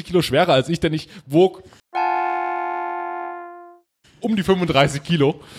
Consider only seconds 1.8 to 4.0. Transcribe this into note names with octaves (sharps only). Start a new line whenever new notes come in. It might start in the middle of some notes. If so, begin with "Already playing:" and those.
F4 F#5 G#5 A5